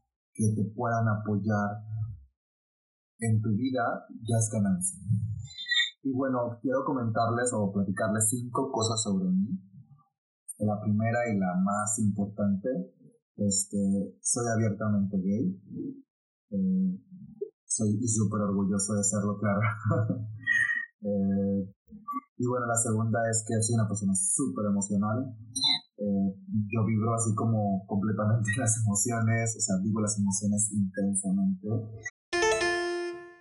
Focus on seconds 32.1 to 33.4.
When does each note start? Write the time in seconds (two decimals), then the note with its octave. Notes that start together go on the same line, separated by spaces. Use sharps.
32.33 F4
32.42 A4
32.52 E5
32.61 F4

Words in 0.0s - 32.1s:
que te puedan apoyar en tu vida ya es ganancia. Y bueno, quiero comentarles o platicarles cinco cosas sobre mí la primera y la más importante, este, soy abiertamente gay. Eh, soy súper orgulloso de serlo, claro. eh, y bueno, la segunda es que soy una persona súper emocional. Eh, yo vibro así como completamente las emociones, o sea, vivo las emociones intensamente.